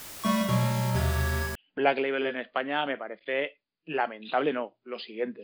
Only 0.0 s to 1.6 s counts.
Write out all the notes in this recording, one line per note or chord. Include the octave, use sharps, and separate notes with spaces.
G3 A3 C#6
B2 F#3
D#2 C3 G#6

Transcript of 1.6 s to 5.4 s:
Black Label en España me parece lamentable, no, lo siguiente.